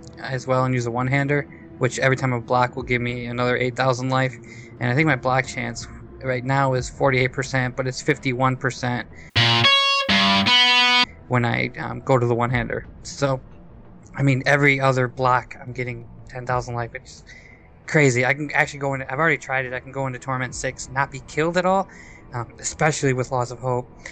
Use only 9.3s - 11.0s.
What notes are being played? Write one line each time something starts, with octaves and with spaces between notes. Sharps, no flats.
A#2
C#5
G2
B3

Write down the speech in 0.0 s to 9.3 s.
as well and use a one hander, which every time I block will give me another 8,000 life. And I think my block chance right now is 48%, but it's 51%